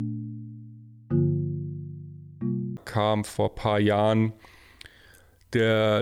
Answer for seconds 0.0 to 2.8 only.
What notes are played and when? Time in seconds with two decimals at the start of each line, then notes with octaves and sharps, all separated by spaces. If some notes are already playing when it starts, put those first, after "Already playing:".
Already playing: A#2 A3 D4
1.10 G2 D3 F3 A#3 F4
2.41 C3 G3 A#3 F4